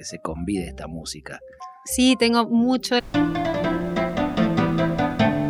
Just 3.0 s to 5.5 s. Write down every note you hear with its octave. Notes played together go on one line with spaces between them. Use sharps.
E3 D4 F4
F4
E4
F3 D4
C4 E4
C4 E4
B3 D4
E3 F3 A3
G3 B3
C4 E4
B3 D4
D3 A3 C4